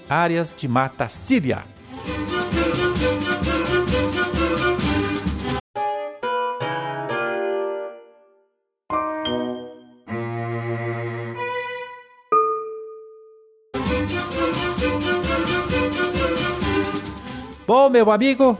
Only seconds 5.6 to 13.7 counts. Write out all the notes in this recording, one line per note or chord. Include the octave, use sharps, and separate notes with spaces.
D4 G#4
A#3 B4
C#3 E3 D#4 E4
A#3 D4 F4 G4
D#4 C6 D6
B2 G7
A#2
B4
A4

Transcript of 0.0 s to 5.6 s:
áreas de mata ciliar.